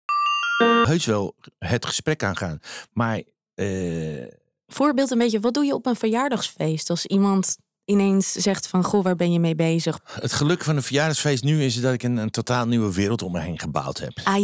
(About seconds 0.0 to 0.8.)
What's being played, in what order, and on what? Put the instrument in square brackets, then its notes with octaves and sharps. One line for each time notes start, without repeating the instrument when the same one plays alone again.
[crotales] D6
F7
F6
[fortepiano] A#3 [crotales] G6